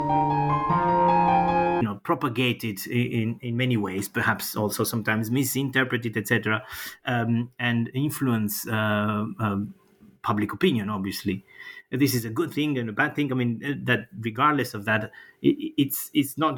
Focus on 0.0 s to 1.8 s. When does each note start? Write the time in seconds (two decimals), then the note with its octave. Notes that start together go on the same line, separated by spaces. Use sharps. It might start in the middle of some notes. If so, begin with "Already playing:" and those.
Already playing: D3 A#5
0.09 G5
0.30 G#5
0.49 C6
0.69 F3 A#5
0.88 A#5
1.08 G#5
1.28 G5
1.48 G#5